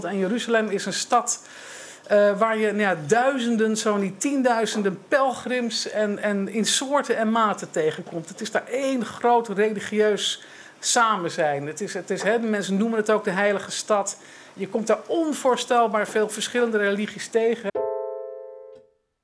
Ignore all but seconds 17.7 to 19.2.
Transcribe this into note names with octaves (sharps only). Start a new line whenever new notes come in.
G#4 A4 C5 E5 A5